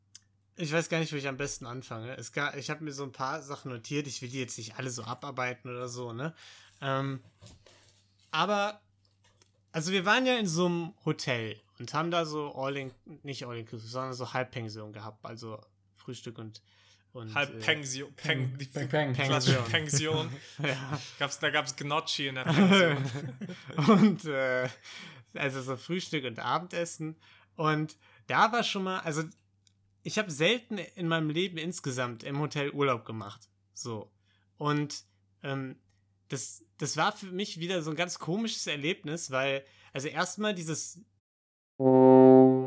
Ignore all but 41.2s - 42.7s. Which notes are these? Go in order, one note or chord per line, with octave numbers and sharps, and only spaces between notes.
C3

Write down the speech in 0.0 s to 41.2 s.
Ich weiß gar nicht, wo ich am besten anfange. Es gar, ich habe mir so ein paar Sachen notiert. Ich will die jetzt nicht alle so abarbeiten oder so, ne? Ähm, aber, also wir waren ja in so einem Hotel und haben da so all in, nicht all inclusive, sondern so Halbpension gehabt. Also Frühstück und. und Halb äh, Pension. Peng, die Peng, peng. Pension. Pension. ja. Gab's, da gab es Gnocchi in der Pension. und äh, also so Frühstück und Abendessen. Und da war schon mal, also ich habe selten in meinem Leben insgesamt im Hotel Urlaub gemacht. So. Und ähm, das, das war für mich wieder so ein ganz komisches Erlebnis, weil, also erstmal dieses